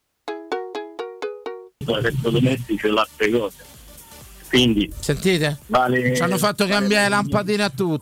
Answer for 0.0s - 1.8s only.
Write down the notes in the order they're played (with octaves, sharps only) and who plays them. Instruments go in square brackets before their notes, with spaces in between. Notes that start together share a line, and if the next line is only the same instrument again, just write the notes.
[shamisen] E4 G#4
F#4 A#4
E4 G#4
F#4 A#4
G#4 B4
F#4 A#4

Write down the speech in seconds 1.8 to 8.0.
sono elettrodomestici e altre cose. Quindi Sentite? vale. Ci hanno fatto vale- cambiare le lampadine a tutti.